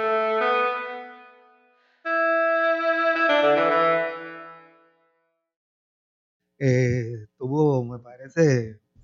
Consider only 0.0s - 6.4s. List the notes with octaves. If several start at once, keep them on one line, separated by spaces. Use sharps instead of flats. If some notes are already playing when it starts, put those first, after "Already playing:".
Already playing: A3
B3
E4
E4
D4
D3
E3
E3